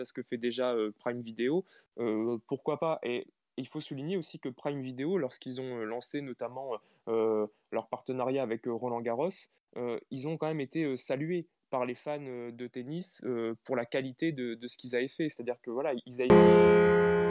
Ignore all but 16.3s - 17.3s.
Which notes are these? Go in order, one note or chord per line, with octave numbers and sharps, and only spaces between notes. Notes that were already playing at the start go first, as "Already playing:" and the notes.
Already playing: F3 G#3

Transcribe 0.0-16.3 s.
ce que fait déjà euh, Prime Video, pourquoi pas? Et, il faut souligner aussi que Prime Video, lorsqu'ils ont lancé notamment leur partenariat avec Roland Garros, ils ont quand même été salués par les fans de tennis pour la qualité de, de ce qu'ils avaient fait. C'est-à-dire que voilà, ils avaient